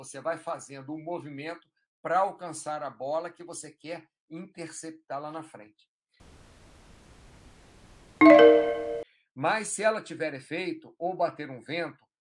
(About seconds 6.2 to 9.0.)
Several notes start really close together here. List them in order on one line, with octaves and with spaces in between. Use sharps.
D#4 E5 D5 F5 A#4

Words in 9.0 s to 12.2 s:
Mas se ela tiver efeito ou bater um vento,